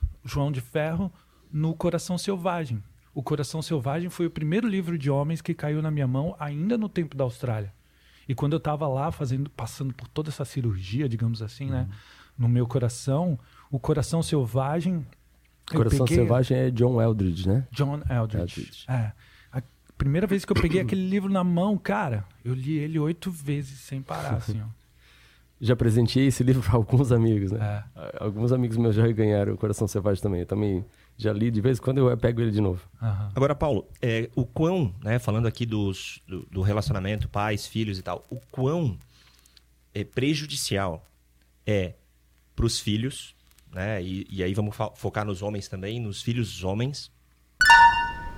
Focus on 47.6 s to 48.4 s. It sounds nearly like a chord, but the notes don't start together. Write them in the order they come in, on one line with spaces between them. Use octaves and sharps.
F#6 A6 A#5